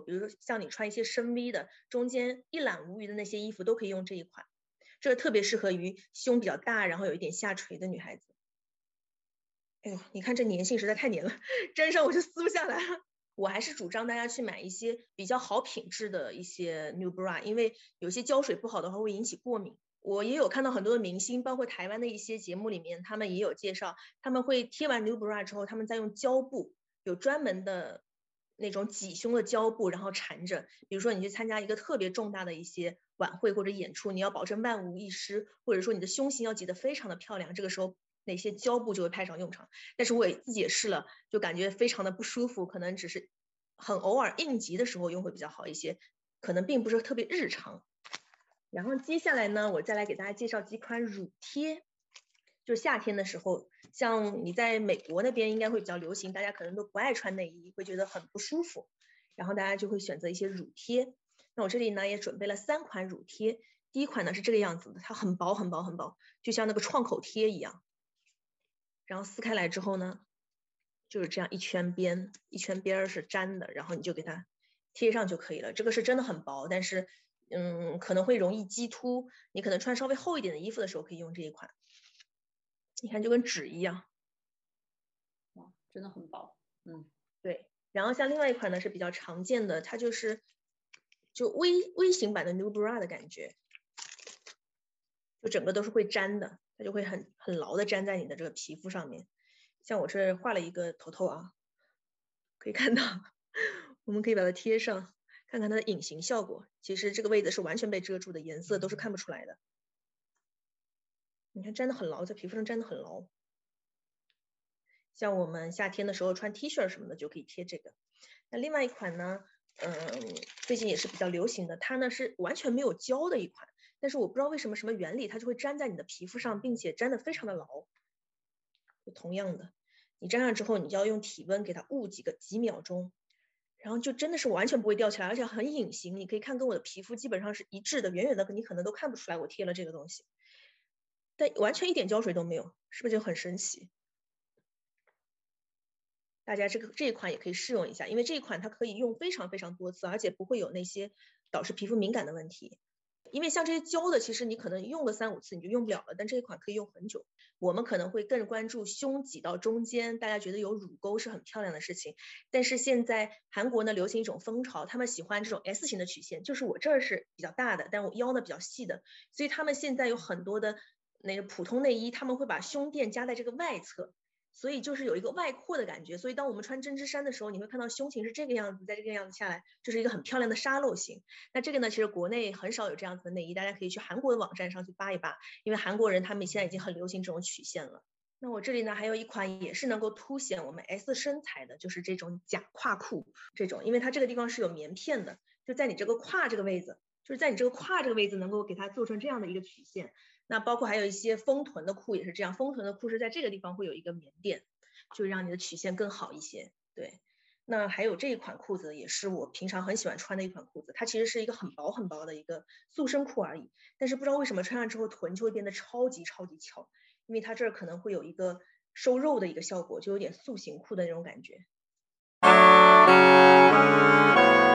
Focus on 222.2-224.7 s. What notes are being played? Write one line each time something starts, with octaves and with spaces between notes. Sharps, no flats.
F#3 A3 D4
C#3 F#3 C#4
D3 G#3 C#4
A2 F3 B3 F#4 C#5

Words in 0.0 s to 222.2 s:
比如说像你穿一些深 V 的，中间一览无余的那些衣服，都可以用这一款。这个特别适合于胸比较大，然后有一点下垂的女孩子。哎呦，你看这粘性实在太粘了，粘上我就撕不下来。我还是主张大家去买一些比较好品质的一些 new bra，因为有些胶水不好的话会引起过敏。我也有看到很多的明星，包括台湾的一些节目里面，他们也有介绍，他们会贴完 new bra 之后，他们再用胶布，有专门的。那种挤胸的胶布，然后缠着。比如说，你去参加一个特别重大的一些晚会或者演出，你要保证万无一失，或者说你的胸型要挤得非常的漂亮，这个时候哪些胶布就会派上用场。但是我也自己也试了，就感觉非常的不舒服，可能只是很偶尔应急的时候用会比较好一些，可能并不是特别日常。然后接下来呢，我再来给大家介绍几款乳贴。就是夏天的时候，像你在美国那边应该会比较流行，大家可能都不爱穿内衣，会觉得很不舒服，然后大家就会选择一些乳贴。那我这里呢也准备了三款乳贴，第一款呢是这个样子的，它很薄很薄很薄，就像那个创口贴一样。然后撕开来之后呢，就是这样一圈边，一圈边儿是粘的，然后你就给它贴上就可以了。这个是真的很薄，但是嗯可能会容易激凸，你可能穿稍微厚一点的衣服的时候可以用这一款。你看，就跟纸一样，哇，真的很薄。嗯，对。然后像另外一款呢是比较常见的，它就是 就微微型版的 New Bra 的感觉，就整个都是会粘的，它就会很很牢的粘在你的这个皮肤上面。像我这画了一个头头啊，可以看到，我们可以把它贴上，看看它的隐形效果。其实这个位置是完全被遮住的，颜色都是看不出来的。你看粘的很牢，在皮肤上粘的很牢。像我们夏天的时候穿 T 恤什么的就可以贴这个。那另外一款呢，嗯，最近也是比较流行的，它呢是完全没有胶的一款，但是我不知道为什么什么原理，它就会粘在你的皮肤上，并且粘的非常的牢。同样的，你粘上之后，你就要用体温给它捂几个几秒钟，然后就真的是完全不会掉起来，而且很隐形。你可以看跟我的皮肤基本上是一致的，远远的你可能都看不出来我贴了这个东西。但完全一点胶水都没有，是不是就很神奇？大家这个这一款也可以试用一下，因为这一款它可以用非常非常多次，而且不会有那些导致皮肤敏感的问题。因为像这些胶的，其实你可能用个三五次你就用不了了，但这一款可以用很久。我们可能会更关注胸挤到中间，大家觉得有乳沟是很漂亮的事情。但是现在韩国呢流行一种风潮，他们喜欢这种 S 型的曲线，就是我这儿是比较大的，但我腰呢比较细的，所以他们现在有很多的。那个普通内衣，他们会把胸垫加在这个外侧，所以就是有一个外扩的感觉。所以当我们穿针织衫的时候，你会看到胸型是这个样子，在这个样子下来，就是一个很漂亮的沙漏型。那这个呢，其实国内很少有这样子的内衣，大家可以去韩国的网站上去扒一扒，因为韩国人他们现在已经很流行这种曲线了。那我这里呢还有一款也是能够凸显我们 S 身材的，就是这种假胯裤，这种，因为它这个地方是有棉片的，就在你这个胯这个位置，就是在你这个胯这个位置能够给它做成这样的一个曲线。那包括还有一些丰臀的裤也是这样，丰臀的裤是在这个地方会有一个棉垫，就让你的曲线更好一些。对，那还有这一款裤子也是我平常很喜欢穿的一款裤子，它其实是一个很薄很薄的一个塑身裤而已，但是不知道为什么穿上之后臀就会变得超级超级翘。因为它这儿可能会有一个收肉的一个效果，就有点塑形裤的那种感觉，